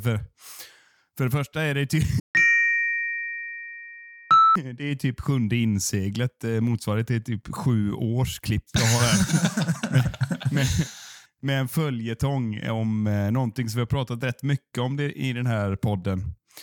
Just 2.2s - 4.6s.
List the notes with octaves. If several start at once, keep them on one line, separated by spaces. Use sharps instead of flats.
A#6 D7
E6